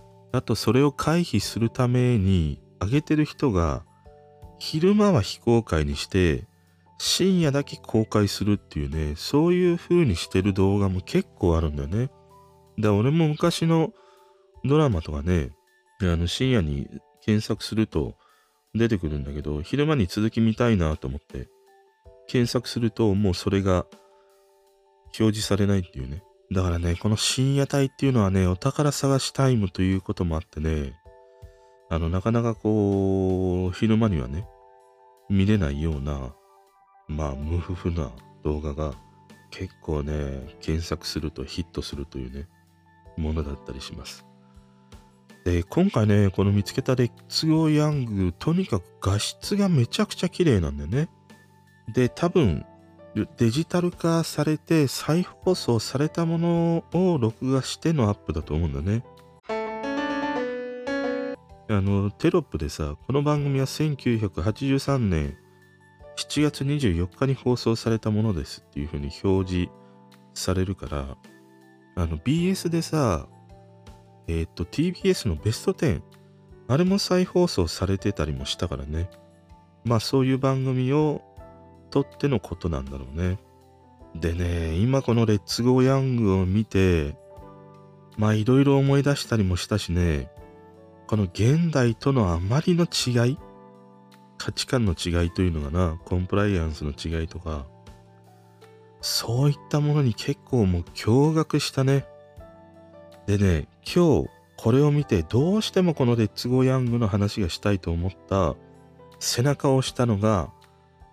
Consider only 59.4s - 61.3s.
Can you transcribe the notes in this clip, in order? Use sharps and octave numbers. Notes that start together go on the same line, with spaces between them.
A3
A3
C#4
D4
C#4
D4
B3
C#4
B3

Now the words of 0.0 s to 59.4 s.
あとそれを回避するために、上げてる人が、昼間は非公開にして、深夜だけ公開するっていうね、そういう風にしてる動画も結構あるんだよね。だから俺も昔のドラマとかね、あの深夜に検索すると出てくるんだけど、昼間に続き見たいなと思って、検索するともうそれが表示されないっていうね。だからね、この深夜帯っていうのはね、お宝探しタイムということもあってね、あの、なかなかこう、昼間にはね、見れないような、まあ、無夫婦な動画が結構ね、検索するとヒットするというね、ものだったりします。で、今回ね、この見つけたレッツゴーヤング、とにかく画質がめちゃくちゃ綺麗なんだよね。で、多分、デジタル化されて再放送されたものを録画してのアップだと思うんだね。